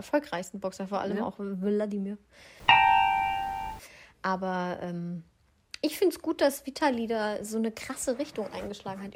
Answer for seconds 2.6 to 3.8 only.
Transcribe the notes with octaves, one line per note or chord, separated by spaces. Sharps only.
G5 A5 A#5